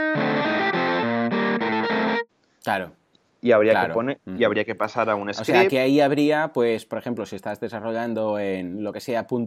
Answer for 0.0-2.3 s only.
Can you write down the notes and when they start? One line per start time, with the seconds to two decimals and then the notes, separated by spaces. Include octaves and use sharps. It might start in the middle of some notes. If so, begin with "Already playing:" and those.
Already playing: D#4
0.15 D3 A3 C4
0.36 D4
0.45 A2 D#4
0.59 G4
0.73 F3 C4 G4
0.88 A4
1.02 A#2
1.32 G3 A#3
1.61 A2 A#4
1.72 A4
1.83 A#4
1.90 A3 C4
2.07 A#4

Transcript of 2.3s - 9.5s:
Claro. Y habría, que poner, y habría que pasar a un script. O sea, que ahí habría, pues, por ejemplo, si estás desarrollando en lo que sea